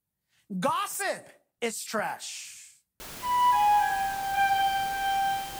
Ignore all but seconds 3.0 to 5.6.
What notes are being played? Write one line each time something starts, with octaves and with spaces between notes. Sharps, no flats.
B5
G#5
G5
G5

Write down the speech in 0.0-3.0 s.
Gossip is trash.